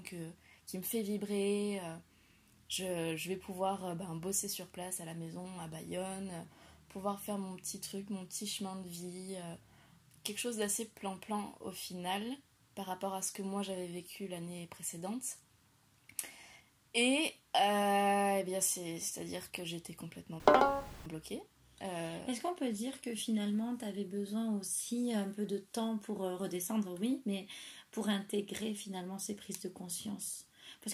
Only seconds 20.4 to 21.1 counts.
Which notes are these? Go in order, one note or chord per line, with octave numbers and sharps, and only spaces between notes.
D3
C4
C#4